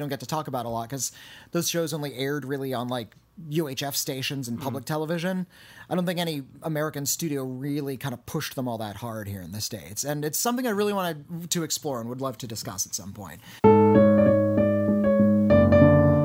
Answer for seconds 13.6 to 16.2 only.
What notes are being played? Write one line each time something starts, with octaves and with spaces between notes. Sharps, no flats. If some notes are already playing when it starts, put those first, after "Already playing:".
G#2 A4
G#2 C#5
D5
G#2 C#5
G#3 D5
G#3
C#5
G#2
F#1 D5
D5
D3